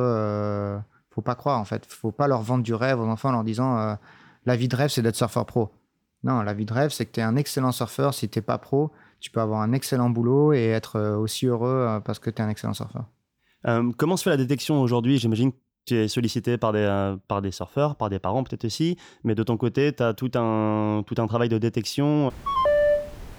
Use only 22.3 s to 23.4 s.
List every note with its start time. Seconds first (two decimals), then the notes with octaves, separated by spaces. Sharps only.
22.46 C#6
22.56 C6
22.65 D5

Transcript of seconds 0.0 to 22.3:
Euh, faut pas croire en fait, faut pas leur vendre du rêve aux enfants en leur disant la vie de rêve c'est d'être surfeur pro. Non, la vie de rêve c'est que tu es un excellent surfeur. Si t'es pas pro, tu peux avoir un excellent boulot et être euh, aussi heureux euh, parce que tu es un excellent surfeur. Euh, Comment se fait la détection aujourd'hui? J'imagine que tu es sollicité par des, euh, par des surfeurs, par des parents peut-être aussi, mais de ton côté, tu as tout un, tout un travail de détection.